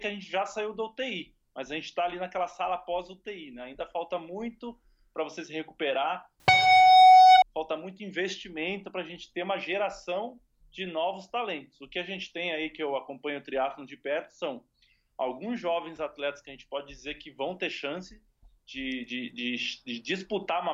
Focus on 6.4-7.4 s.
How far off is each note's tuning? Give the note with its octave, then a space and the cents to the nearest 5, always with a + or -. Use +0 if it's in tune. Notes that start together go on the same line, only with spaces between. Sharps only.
F#5 +10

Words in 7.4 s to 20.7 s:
falta muito investimento para a gente ter uma geração de novos talentos. O que a gente tem aí, que eu acompanho o triatlon de perto, são alguns jovens atletas que a gente pode dizer que vão ter chance de, de, de, de disputar uma